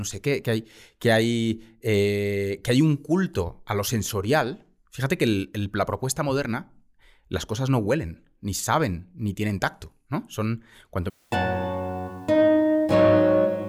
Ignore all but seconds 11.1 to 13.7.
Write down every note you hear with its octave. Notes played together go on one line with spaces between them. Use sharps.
F#2 F#5 A5
D#4
G#2 F#3 D#4 C#5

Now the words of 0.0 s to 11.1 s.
no sé qué, que hay, que hay, eh, que hay un culto a lo sensorial. Fíjate que la propuesta moderna, las cosas no huelen, ni saben, ni tienen tacto. ¿No? Son, cuanto